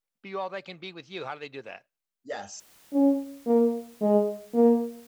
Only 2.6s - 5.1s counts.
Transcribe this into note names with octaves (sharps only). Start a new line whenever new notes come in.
C#4
A#3
G#3
A#3